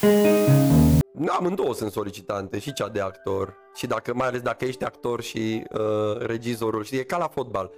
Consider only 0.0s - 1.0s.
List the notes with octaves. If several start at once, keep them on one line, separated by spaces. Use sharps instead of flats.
G#3
D#4
C#3
D#2